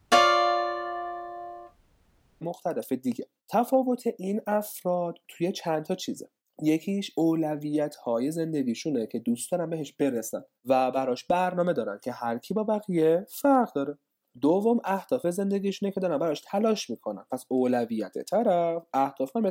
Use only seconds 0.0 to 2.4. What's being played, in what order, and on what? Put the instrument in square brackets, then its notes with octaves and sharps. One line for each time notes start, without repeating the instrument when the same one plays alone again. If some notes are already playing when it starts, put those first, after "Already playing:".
[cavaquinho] F4 C#5 D5 F5